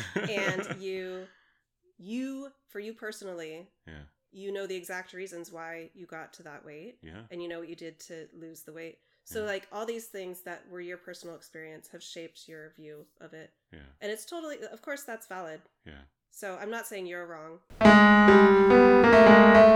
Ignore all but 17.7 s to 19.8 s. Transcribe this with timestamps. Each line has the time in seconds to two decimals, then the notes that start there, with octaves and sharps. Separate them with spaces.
17.81 A3
17.85 G#3
18.28 G3
18.70 B3
19.04 A#3
19.13 A3
19.26 G#3
19.55 A3